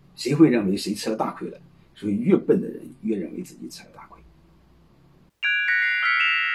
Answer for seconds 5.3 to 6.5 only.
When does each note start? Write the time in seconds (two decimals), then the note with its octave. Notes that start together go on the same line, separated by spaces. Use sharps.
5.43 F#6 G#6 D7 F7
5.68 F#6 A#6 B6 C#7
5.82 C7
6.03 E6 F6 G#6 B6 C#7
6.20 E7 F7
6.39 B6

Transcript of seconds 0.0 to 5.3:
谁会认为谁吃了大亏了？所以越笨的人越认为自己吃了大亏。